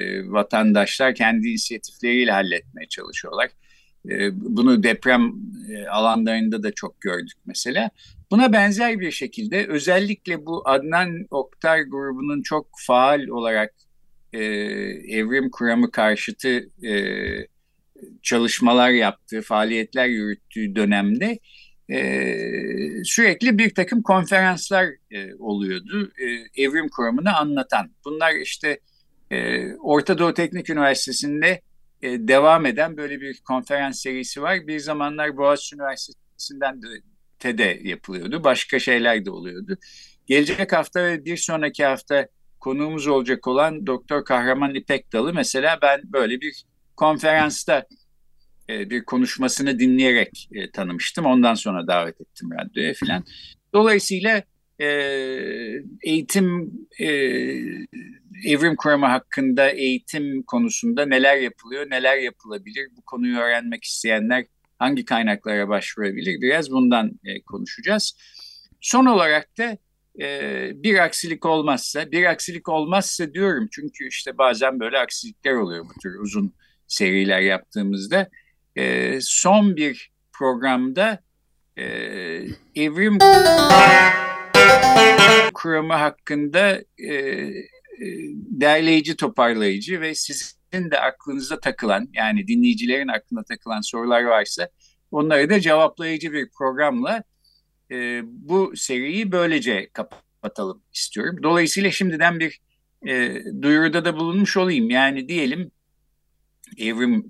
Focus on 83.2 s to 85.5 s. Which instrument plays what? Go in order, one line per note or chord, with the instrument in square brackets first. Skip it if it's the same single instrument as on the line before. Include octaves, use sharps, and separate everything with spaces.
[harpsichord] G4
F#4
E4
D4
[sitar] F#3 [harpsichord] C4
[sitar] G3
F#3
[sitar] G3 [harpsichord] B3
[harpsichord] C4
C4
[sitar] A3
G3
A3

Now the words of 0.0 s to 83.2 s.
vatandaşlar kendi inisiyatifleriyle halletmeye çalışıyorlar. E, bunu deprem e, alanlarında da çok gördük mesela. Buna benzer bir şekilde özellikle bu Adnan Oktar grubunun çok faal olarak e, evrim kuramı karşıtı e, çalışmalar yaptığı, faaliyetler yürüttüğü dönemde e, sürekli bir takım konferanslar e, oluyordu e, evrim kuramını anlatan. Bunlar işte e, Orta Doğu Teknik Üniversitesi'nde e, devam eden böyle bir konferans serisi var. Bir zamanlar Boğaziçi Üniversitesi'nden de TED'e yapılıyordu. Başka şeyler de oluyordu. Gelecek hafta ve bir sonraki hafta konuğumuz olacak olan Doktor Kahraman İpek Dalı mesela ben böyle bir konferansta e, bir konuşmasını dinleyerek e, tanımıştım. Ondan sonra davet ettim radyoya filan. Dolayısıyla e, eğitim e, evrim kuramı hakkında eğitim konusunda neler yapılıyor, neler yapılabilir, bu konuyu öğrenmek isteyenler hangi kaynaklara başvurabilir biraz bundan e, konuşacağız. Son olarak da e, bir aksilik olmazsa, bir aksilik olmazsa diyorum çünkü işte bazen böyle aksilikler oluyor bu tür uzun seriler yaptığımızda e, son bir programda e, evrim